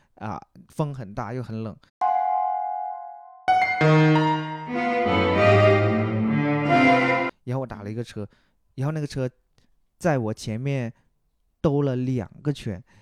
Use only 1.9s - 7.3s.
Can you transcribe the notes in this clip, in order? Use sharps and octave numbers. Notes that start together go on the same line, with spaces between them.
F5 F#5 G#5 C6
F#5
C7
D#3
A#5
B3 F4
F#2 E3 B3 A4
G#2 F#3 G4 D#5 F5
A2
D3
C3 C4 F4 B4 F5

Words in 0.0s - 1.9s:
啊风很大又很冷，